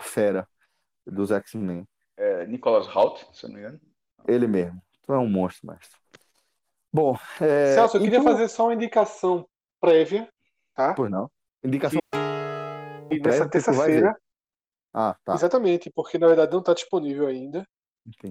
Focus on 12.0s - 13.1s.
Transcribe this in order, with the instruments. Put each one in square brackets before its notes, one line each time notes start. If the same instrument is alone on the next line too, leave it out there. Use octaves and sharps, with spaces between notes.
[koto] D3 A#4 [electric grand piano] G#4 [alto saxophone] E5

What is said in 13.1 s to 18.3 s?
que prévia. Nessa terça-feira. Ah, tá. Exatamente, porque na verdade não está disponível ainda. Entendi.